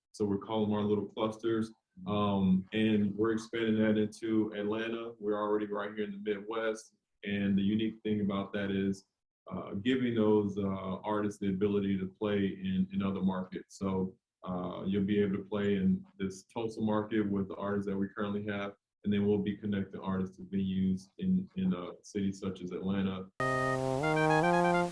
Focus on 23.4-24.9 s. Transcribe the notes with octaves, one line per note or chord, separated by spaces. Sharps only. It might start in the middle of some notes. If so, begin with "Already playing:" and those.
Already playing: C3 D#5
D#3 F5
G5
G#5
F3 G5
G#5
G5
F5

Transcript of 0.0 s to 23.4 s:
So we're calling our little clusters. Um, and we're expanding that into Atlanta. We're already right here in the Midwest. And the unique thing about that is uh, giving those uh, artists the ability to play in, in other markets. So uh, you'll be able to play in this Tulsa market with the artists that we currently have. And then we'll be connecting artists to venues in, in uh, cities such as Atlanta